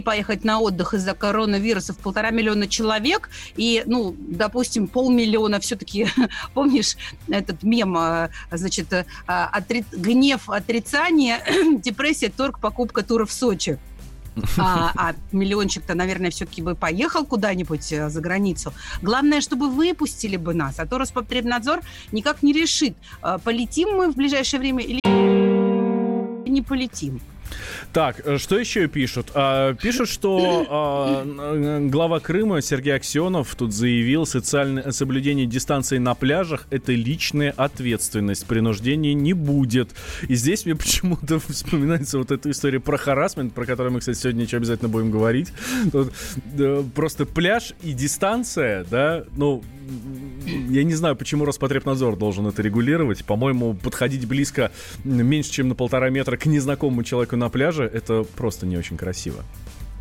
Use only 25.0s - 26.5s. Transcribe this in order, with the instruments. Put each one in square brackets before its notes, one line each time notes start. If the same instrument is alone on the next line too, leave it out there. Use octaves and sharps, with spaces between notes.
[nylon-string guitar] G3 [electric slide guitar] A#3 B3 A#4